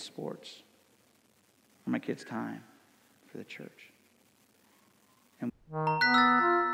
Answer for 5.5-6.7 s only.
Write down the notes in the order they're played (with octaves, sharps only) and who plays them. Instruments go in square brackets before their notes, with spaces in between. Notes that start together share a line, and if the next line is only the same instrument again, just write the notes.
[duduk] D#3
[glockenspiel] A#5
[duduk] B3 [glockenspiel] F#6 B6
[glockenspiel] E6 A6
[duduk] F4